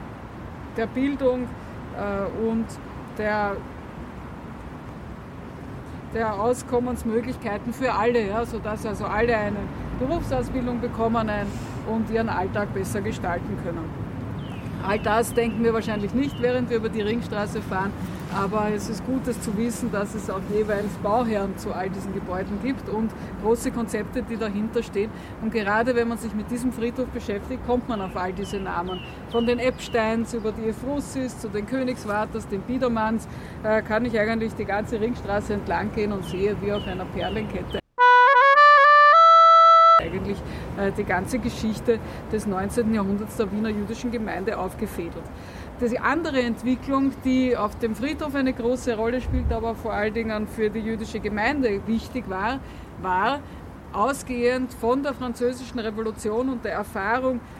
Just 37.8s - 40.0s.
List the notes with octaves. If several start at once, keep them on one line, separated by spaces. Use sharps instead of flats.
B4
C#5
B4
C#5
D5
C#5
D5
E5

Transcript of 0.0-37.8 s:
der Bildung äh, und der, der Auskommensmöglichkeiten für alle, ja, sodass also alle eine Berufsausbildung bekommen und ihren Alltag besser gestalten können. All das denken wir wahrscheinlich nicht, während wir über die Ringstraße fahren, aber es ist gut, es zu wissen, dass es auch jeweils Bauherren zu all diesen Gebäuden gibt und große Konzepte, die dahinter stehen. Und gerade wenn man sich mit diesem Friedhof beschäftigt, kommt man auf all diese Namen. Von den Epsteins über die Efrussis zu den Königswarters, den Biedermanns, äh, kann ich eigentlich die ganze Ringstraße entlang gehen und sehe, wie auf einer Perlenkette